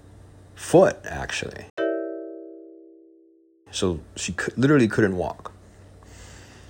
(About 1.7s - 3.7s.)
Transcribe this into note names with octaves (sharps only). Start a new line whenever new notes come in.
E4 G4 A#4 C#5 D5 E5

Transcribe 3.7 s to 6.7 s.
So she could, literally couldn't walk.